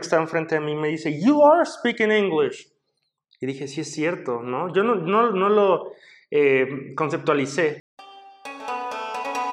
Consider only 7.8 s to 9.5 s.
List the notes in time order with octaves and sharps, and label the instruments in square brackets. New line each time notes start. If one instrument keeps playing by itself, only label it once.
[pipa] G4
C#4
A3
B3
A3
B3
C#4
B3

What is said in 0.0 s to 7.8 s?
que estaba enfrente de mí y me dice, You are speaking English. Y dije, sí es cierto, ¿no? Yo no, no, no lo eh, conceptualicé